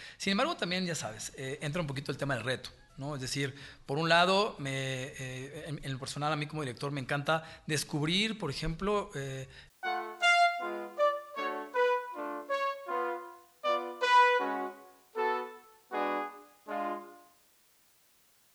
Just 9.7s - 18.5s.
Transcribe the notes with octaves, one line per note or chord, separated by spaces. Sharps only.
A3 F4 F#5
F5
G#3 B3 F4
D5
A3 D4 F#4 C#5
B4
A3 D4 F4
C#5
B3 F4
B3 F4 D5
B4
G#3 C#4 F#4
B3 F#4 A4
G#3 B3 D4 F#4 G#4
G#3 D4 F4